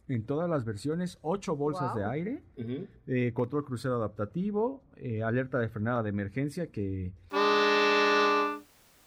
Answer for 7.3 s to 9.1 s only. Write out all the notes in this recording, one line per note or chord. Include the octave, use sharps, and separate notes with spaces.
G#3 D4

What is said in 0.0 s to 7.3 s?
En todas las versiones, 8 bolsas Wow. de aire, eh, control crucero adaptativo, eh, alerta de frenada de emergencia que